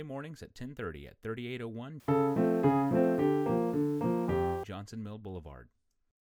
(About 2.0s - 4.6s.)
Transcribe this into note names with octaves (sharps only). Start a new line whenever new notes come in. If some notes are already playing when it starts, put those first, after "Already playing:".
C#3 A4
F3 A3 C4
C#3 G#4
F3 A3 C4
D3 G4
F3 A#3
D3
F3 A#3
F2 G4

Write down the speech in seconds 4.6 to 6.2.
Johnson Mill Boulevard.